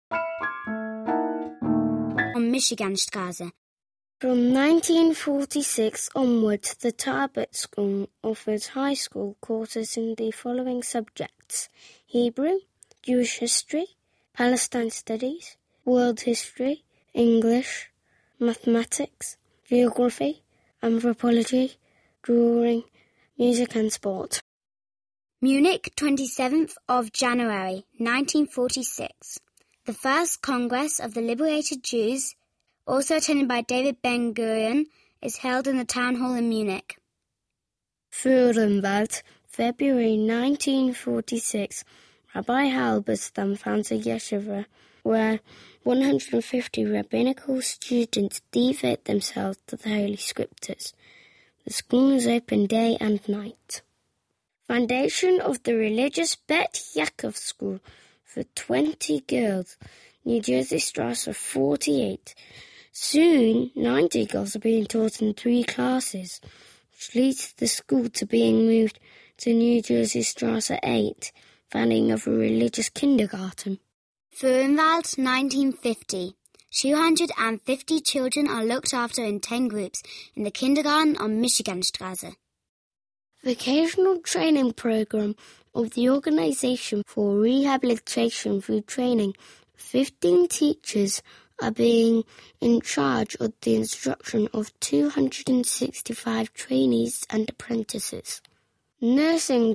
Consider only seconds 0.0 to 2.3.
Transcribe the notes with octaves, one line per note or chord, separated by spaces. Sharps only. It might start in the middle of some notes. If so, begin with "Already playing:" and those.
E5 B5 F6 C#7 E7
C6 D6 G#6
A3
A#3 D#4 E4 F#5 A5
D#2 A#2 D#3 A3
A1 A2 F#5 G#6 A6 B6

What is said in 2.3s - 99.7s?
um Michiganstraße. From 1946 onwards, the Tarbut School offered high school courses in the following subjects Hebrew, Jewish history, Palestine studies, world history, English, mathematics, geography, anthropology, drawing, music and sport. Munich, 27th of January 1946 the first Congress of the Liberated Jews, also attended by David Ben Gurion, is held in the town hall in Munich. Föhrenwald, February 1946. Rabbi Halberstam founds a yeshiva where 150 rabbinical students devote themselves to the Holy Scriptures. The school is open day and night. Foundation of the religious Bet Yaakov School for 20 girls. New Jersey Strasse 48. Soon, 90 girls are being taught in three classes, which leads the school to being moved to New Jersey Strasse 8, founding of a religious kindergarten. Föhrenwald, 1950. 250 children are looked after in 10 groups in the kindergarten on Michiganstraße. Vocational training program of the Organization for Rehabilitation through Training. 15 teachers are being in charge of the instruction of 265 trainees and apprentices. Nursing